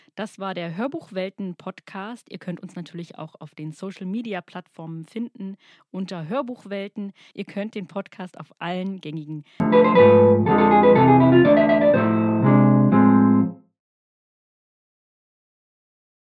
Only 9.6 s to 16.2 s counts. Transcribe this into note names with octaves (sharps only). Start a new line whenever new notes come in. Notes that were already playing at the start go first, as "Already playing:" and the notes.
Already playing: D3 F3 A3
B4
C5
G#2 F3 A3 B4
F2 D3 F3 G#3 A4
A4
G#4
B4
F2 C3 E3 A4
G#4
E4
F4
E2 D3 A3 D4 D5
E5
E5
D5
A2 F3 A3 E4 C5
C3 G#3 D4
A2 F3 G#3 C4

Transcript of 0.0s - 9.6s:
Das war der Hörbuchwelten Podcast. Ihr könnt uns natürlich auch auf den Social Media Plattformen finden unter Hörbuchwelten. Ihr könnt den Podcast auf allen gängigen